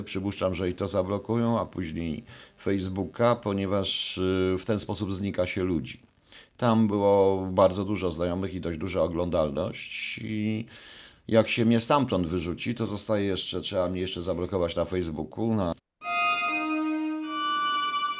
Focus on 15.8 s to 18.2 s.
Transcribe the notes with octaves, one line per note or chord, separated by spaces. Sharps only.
F5 D#6
D#4
D6 F#6